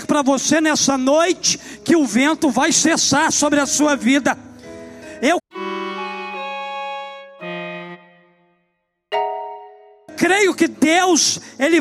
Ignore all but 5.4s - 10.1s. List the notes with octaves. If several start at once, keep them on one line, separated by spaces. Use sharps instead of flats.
G3 E4 F#4
G#5
C#5
F3 D#5
G#4 D#5 E5 F#5 A#5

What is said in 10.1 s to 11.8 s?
creio que Deus, Ele